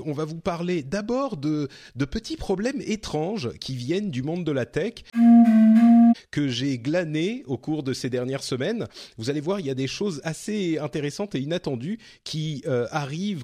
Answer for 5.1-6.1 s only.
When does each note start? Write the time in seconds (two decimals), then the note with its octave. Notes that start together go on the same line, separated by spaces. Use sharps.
5.14 A#3
5.44 A3
5.75 A#3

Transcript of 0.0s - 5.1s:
On va vous parler d'abord de, de petits problèmes étranges qui viennent du monde de la tech